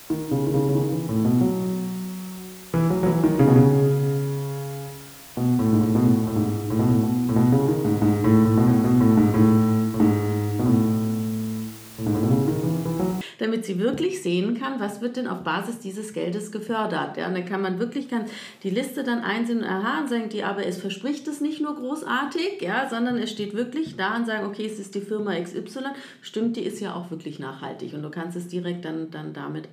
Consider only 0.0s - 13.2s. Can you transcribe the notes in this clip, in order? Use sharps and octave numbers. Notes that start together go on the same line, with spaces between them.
D#3
C#3
D#3
C#3
C#3
D#3
E3
A2
B2
F#3
E3
F#3
F#3
E3
D#3
C#3
B2
C#3
B2
A2
G#2
A2
B2
A2
A2
G#2
A2
B2
A2
B2
A2
B2
C#3
D#3
G#2
G#2
A2
A2
B2
A2
B2
A2
G#2
A2
A2
G#2
B2
A2
A2
G#2
A2
B2
C#3
D#3
E3
E3
F#3